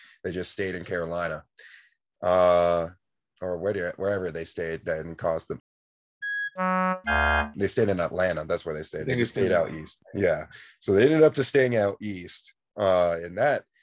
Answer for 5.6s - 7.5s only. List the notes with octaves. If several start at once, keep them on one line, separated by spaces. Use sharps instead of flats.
G#6
F#3
D2 F5 G#5 G6